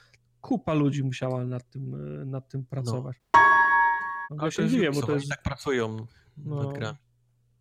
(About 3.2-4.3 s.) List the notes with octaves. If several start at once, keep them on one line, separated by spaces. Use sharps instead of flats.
A#5 C#6 G#6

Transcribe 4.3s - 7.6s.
No, no, ja się dziwię, bo to jest... tak pracują no, nad grę.